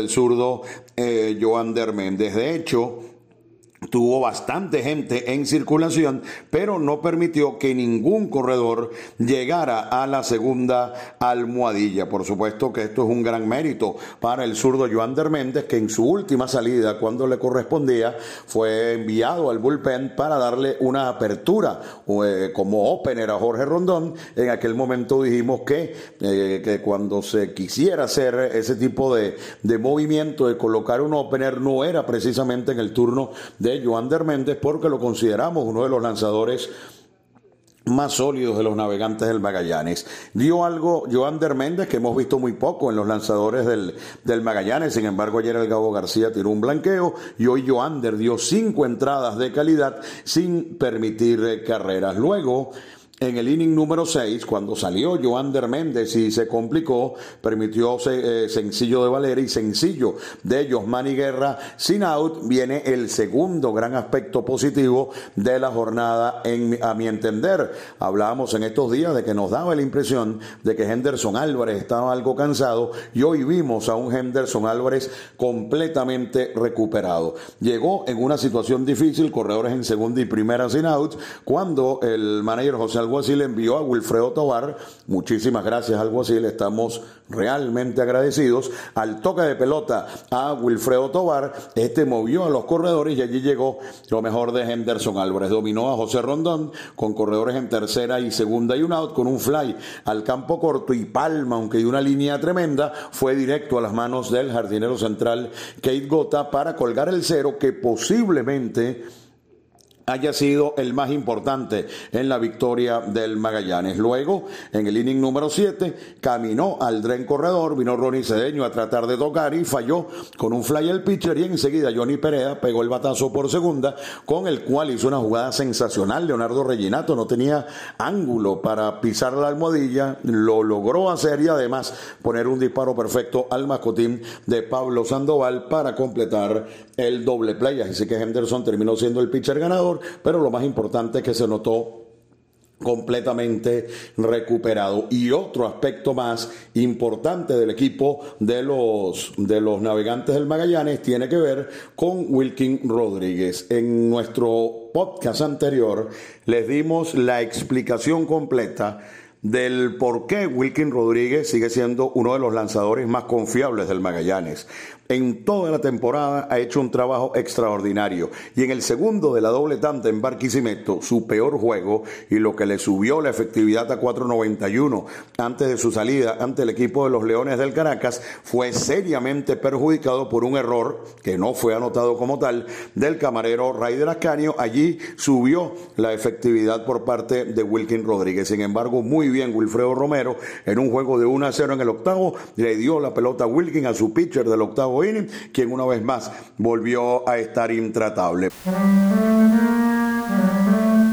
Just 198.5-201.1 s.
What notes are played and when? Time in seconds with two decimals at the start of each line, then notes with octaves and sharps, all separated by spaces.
198.65 F#3
198.73 G3
199.11 A3
199.50 A#3
200.28 G3
200.37 F#3
200.48 G3
200.67 A3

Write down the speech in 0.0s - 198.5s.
el zurdo eh, Joander Méndez. De hecho, tuvo bastante gente en circulación, pero no permitió que ningún corredor llegara a la segunda almohadilla. Por supuesto que esto es un gran mérito para el zurdo Joander Méndez, que en su última salida, cuando le correspondía, fue enviado al bullpen para darle una apertura eh, como opener a Jorge Rondón. En aquel momento dijimos que, eh, que cuando se quisiera hacer ese tipo de, de movimiento de colocar un opener, no era precisamente en el turno de Joander Méndez porque lo consideramos uno de los lanzadores más sólidos de los navegantes del Magallanes. Dio algo Joander Méndez que hemos visto muy poco en los lanzadores del, del Magallanes, sin embargo ayer el Gabo García tiró un blanqueo y hoy Joander dio cinco entradas de calidad sin permitir eh, carreras. Luego, en el inning número 6, cuando salió Joander Méndez y se complicó, permitió eh, sencillo de Valera y sencillo de Josmani Guerra sin out, viene el segundo gran aspecto positivo de la jornada, en, a mi entender. Hablábamos en estos días de que nos daba la impresión de que Henderson Álvarez estaba algo cansado y hoy vimos a un Henderson Álvarez completamente recuperado. Llegó en una situación difícil, corredores en segunda y primera sin out, cuando el manager José le envió a Wilfredo Tobar. Muchísimas gracias, Alguacil. Estamos realmente agradecidos. Al toque de pelota a Wilfredo Tobar, este movió a los corredores y allí llegó lo mejor de Henderson Álvarez. Dominó a José Rondón con corredores en tercera y segunda y un out con un fly al campo corto y palma, aunque de una línea tremenda, fue directo a las manos del jardinero central Kate Gota para colgar el cero que posiblemente haya sido el más importante en la victoria del Magallanes. Luego, en el inning número 7, caminó al dren corredor, vino Ronnie Cedeño a tratar de tocar y falló con un fly al pitcher y enseguida Johnny Perea pegó el batazo por segunda, con el cual hizo una jugada sensacional. Leonardo Reginato no tenía ángulo para pisar la almohadilla, lo logró hacer y además poner un disparo perfecto al mascotín de Pablo Sandoval para completar el doble play. Así que Henderson terminó siendo el pitcher ganador pero lo más importante es que se notó completamente recuperado. Y otro aspecto más importante del equipo de los, de los navegantes del Magallanes tiene que ver con Wilkin Rodríguez. En nuestro podcast anterior les dimos la explicación completa del por qué Wilkin Rodríguez sigue siendo uno de los lanzadores más confiables del Magallanes. En toda la temporada ha hecho un trabajo extraordinario. Y en el segundo de la doble tanta en Barquisimeto, su peor juego y lo que le subió la efectividad a 4.91 antes de su salida ante el equipo de los Leones del Caracas, fue seriamente perjudicado por un error que no fue anotado como tal del camarero Raider Ascanio. Allí subió la efectividad por parte de Wilkin Rodríguez. Sin embargo, muy bien Wilfredo Romero en un juego de 1 a 0 en el octavo, le dio la pelota a Wilkin a su pitcher del octavo quien una vez más volvió a estar intratable.